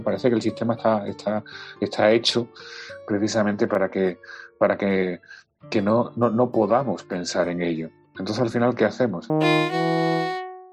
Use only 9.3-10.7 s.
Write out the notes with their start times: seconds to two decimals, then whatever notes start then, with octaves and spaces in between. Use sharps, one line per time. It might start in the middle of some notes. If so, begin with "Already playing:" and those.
Already playing: D#3
9.42 F4
9.71 E3 F#4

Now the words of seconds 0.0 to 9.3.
Parece que el sistema está, está, está hecho precisamente para que, para que, que no, no, no podamos pensar en ello. Entonces, al final, ¿qué hacemos?